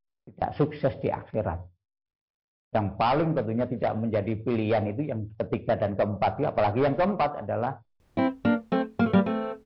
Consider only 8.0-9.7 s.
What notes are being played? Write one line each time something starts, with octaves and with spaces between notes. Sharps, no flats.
C4 E4
A#3 D4
A3 C4
A#3
A3
G3 A#3
A3 C4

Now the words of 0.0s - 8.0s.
tidak sukses di akhirat yang paling tentunya tidak menjadi pilihan itu yang ketiga dan keempat apalagi yang keempat adalah